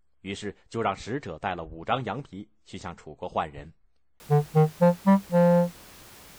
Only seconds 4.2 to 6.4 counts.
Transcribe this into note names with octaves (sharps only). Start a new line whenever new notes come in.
D3
D#3
F3
G3
F3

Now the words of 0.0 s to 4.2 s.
于是就让使者带了五张羊皮去向楚国换人。